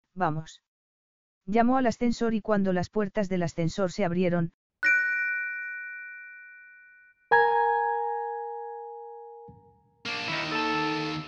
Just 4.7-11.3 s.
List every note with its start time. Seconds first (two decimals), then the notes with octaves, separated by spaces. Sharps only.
4.83 F#6 A#6 D7
7.31 A#4 G#5 A#5 G#6
10.06 A#3 D4
10.28 D#2 D#3 D#4 E4
10.52 A4 A5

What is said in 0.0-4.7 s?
vamos. Llamó al ascensor y cuando las puertas del ascensor se abrieron,